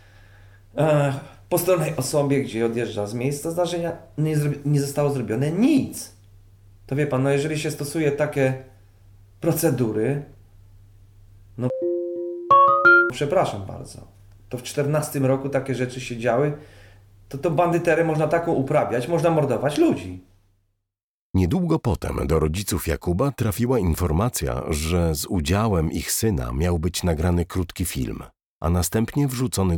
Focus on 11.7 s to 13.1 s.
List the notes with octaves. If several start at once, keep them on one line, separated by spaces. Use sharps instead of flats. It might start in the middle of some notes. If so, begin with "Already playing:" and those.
Already playing: C5
F4
F4
C#5 C#6
D#6
F4 F6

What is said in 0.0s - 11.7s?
e, postronnej osobie, gdzie odjeżdża z miejsca zdarzenia, nie, nie zostało zrobione nic. To wie pan, no jeżeli się stosuje takie procedury, no